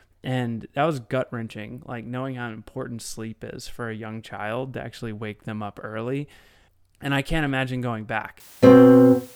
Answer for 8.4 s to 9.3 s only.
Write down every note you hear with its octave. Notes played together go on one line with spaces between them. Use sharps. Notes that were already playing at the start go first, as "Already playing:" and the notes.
B2 C4 C5